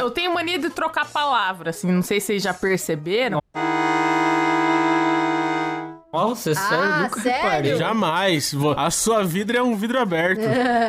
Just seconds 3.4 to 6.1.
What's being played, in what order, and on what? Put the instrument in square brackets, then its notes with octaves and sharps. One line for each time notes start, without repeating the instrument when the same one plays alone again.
[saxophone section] D#3 G#4 F#5 [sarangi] E4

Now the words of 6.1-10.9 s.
Nossa, é sério, Ah, nunca sério? reparei. Jamais. A sua vidro é um vidro aberto.